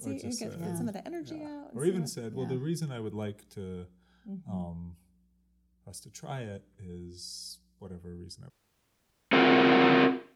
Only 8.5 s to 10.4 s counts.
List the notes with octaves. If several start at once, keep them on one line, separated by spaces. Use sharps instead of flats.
C4 F4 F#4 G#4 A#4